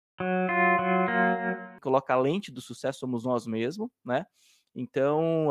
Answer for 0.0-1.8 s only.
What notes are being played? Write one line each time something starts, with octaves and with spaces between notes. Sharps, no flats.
F#3
F4
F#3
A#3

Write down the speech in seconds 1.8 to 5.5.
coloca a lente do sucesso somos nós mesmos, né? Então,